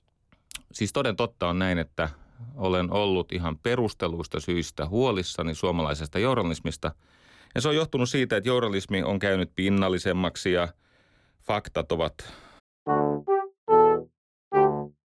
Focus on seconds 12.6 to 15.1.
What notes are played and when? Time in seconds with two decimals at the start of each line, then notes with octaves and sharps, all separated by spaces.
12.86 D2 D3 F#4
13.28 G4
13.69 E2 B2 A4
14.53 D2 D3 G4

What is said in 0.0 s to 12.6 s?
Siis toden totta on näin, että olen ollut ihan perusteluista syistä huolissani suomalaisesta journalismista. Ja se on johtunut siitä, että journalismi on käynyt pinnallisemmaksi ja faktat ovat